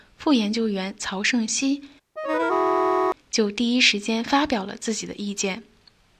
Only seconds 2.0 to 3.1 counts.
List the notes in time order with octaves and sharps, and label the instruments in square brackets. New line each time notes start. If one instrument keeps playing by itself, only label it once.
[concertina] D#5
C#5
[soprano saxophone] D#4
[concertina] B4
[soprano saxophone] E4 [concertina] A#4
[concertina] E4 G#4 [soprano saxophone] F#4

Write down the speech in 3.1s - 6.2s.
就第一时间发表了自己的意见。